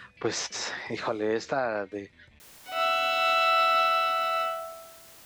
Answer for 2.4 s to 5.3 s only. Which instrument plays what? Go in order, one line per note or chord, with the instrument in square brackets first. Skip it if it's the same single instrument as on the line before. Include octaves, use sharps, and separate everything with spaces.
[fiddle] E5 F#5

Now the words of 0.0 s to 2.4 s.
pues híjole, esta de